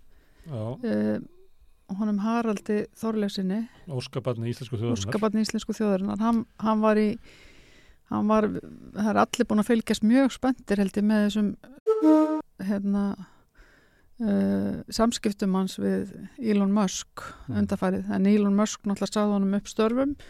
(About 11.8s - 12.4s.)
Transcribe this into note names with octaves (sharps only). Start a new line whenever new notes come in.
A4
D#4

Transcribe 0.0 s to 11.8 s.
já, uh, honum Haraldi Þorlefsinni, óskabarni íslensku þjóðarinnar. óskabarni íslensku þjóðarinnar, hann, hann var í, var, það er allir búin að fylgjast mjög spenntir held ég með þessum,